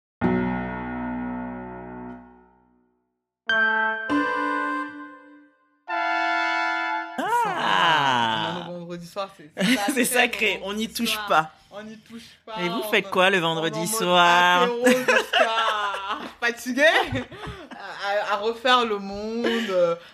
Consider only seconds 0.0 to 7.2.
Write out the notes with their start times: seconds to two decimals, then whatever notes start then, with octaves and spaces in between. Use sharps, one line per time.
0.21 B1 F#3
3.49 A3 G6
4.10 D4 A4 B4 C5
5.91 E4 F5 F#5 A5